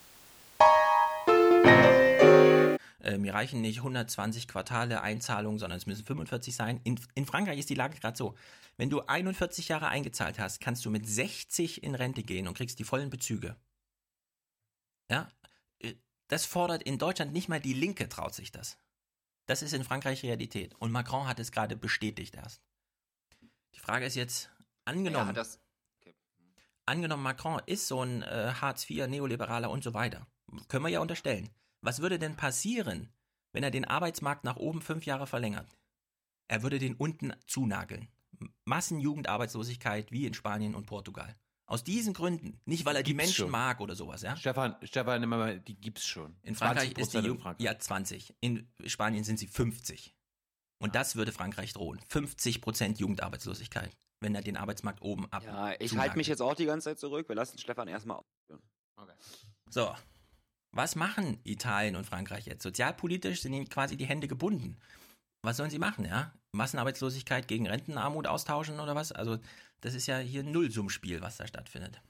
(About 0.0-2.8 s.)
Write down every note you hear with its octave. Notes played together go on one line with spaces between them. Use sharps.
D#5 G#5 A#5 B5 C#6
F4 A4 E6
F4
A1 C3 C4 D#5 A5 A#6
C5 D5
D#3 C4 F#4 G#4 C#5 D5